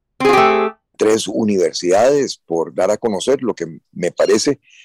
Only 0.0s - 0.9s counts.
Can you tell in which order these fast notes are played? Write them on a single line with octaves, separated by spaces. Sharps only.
C4 G#4 F4 G4 A3